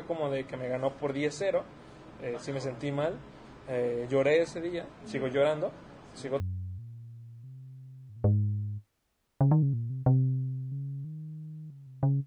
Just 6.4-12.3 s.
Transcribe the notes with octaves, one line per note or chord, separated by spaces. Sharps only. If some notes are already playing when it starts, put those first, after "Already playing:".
Already playing: F#2
A#2
C3
G#2
A#2
G#2
C#3
D#3
C#3
A#2
C3
C3
C#3
D#3
C#3
C3
C#3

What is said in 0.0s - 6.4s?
como de que me ganó por 10-0. Eh, sí me sentí mal. Eh, lloré ese día. Sigo llorando. Sigo